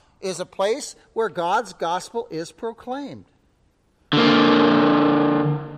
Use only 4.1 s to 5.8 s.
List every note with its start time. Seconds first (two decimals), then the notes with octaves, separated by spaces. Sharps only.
4.13 D3 A#3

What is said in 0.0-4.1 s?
is a place where God's gospel is proclaimed